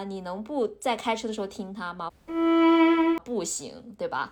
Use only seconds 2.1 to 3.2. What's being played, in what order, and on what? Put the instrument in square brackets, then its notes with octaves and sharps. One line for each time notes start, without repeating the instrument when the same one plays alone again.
[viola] E4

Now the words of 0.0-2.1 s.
你能不在开车的时候听它吗？